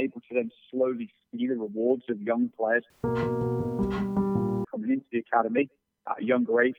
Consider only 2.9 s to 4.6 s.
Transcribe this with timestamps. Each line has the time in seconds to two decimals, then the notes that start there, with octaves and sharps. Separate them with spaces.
3.03 B2 A#3
3.22 B2
3.41 B2
3.60 B2
3.79 G3
3.98 G3
4.16 G3
4.35 A#2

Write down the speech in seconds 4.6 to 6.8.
coming into the academy at a younger age